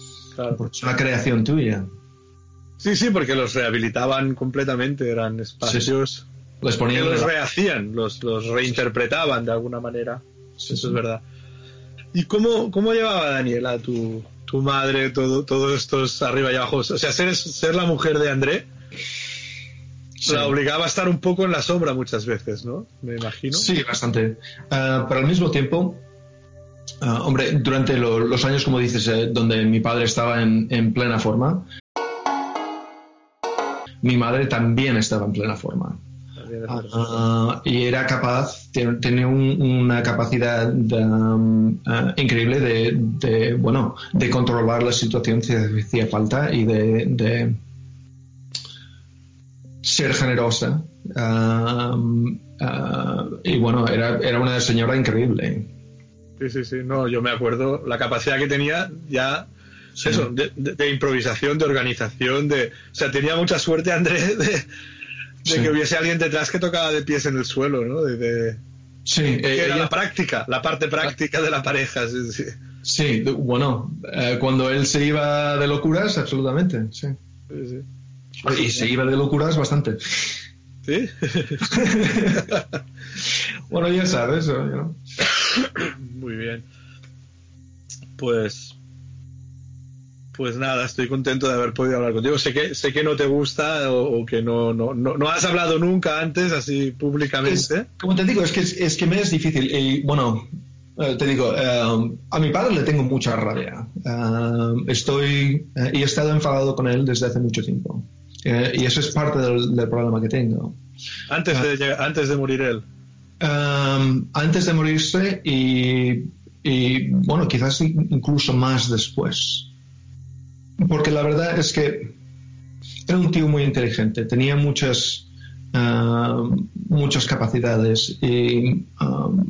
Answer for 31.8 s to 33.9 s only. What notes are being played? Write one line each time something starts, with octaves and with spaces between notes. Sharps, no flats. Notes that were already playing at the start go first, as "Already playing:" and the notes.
F#4 A#4
C#4 F#4
D#4 G#4
F#4 A#4
G#3 C#4